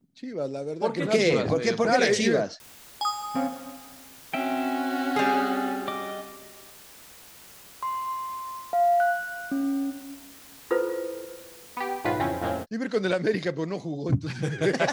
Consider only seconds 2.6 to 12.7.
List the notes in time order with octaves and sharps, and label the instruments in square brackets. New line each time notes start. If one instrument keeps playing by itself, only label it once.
[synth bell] G#5 D#6
[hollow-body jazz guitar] C4 C#4 F5
[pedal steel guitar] C4 E5 G5 [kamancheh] C#4 F#4
[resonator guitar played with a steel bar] G3 G#4
[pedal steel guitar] D#5 D6
[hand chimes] C6
F5
F#6
C#4
[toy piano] E4 F4 A4 B4 C5
[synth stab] B3 G4
B1 G#2 D#3 F#3 F4 B4
F2 C#3 E3 C4 C#4
F2 A2 C#3 G#3 A#3 C4